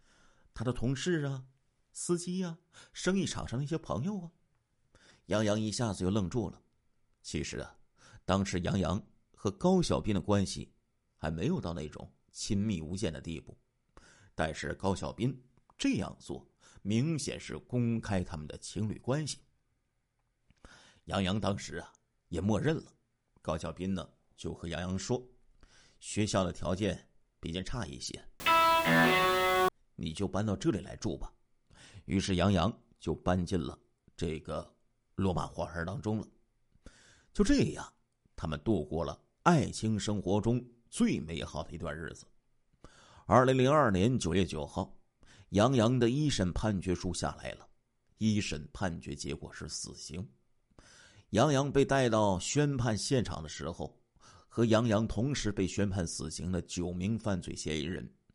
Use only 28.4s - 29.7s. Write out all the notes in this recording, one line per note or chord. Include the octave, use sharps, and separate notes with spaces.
E4
E2
F#3